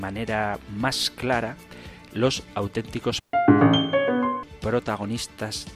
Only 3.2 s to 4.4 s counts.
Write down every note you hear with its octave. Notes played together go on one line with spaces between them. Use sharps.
F5
G#2
A1
G7
C#5
B3
C6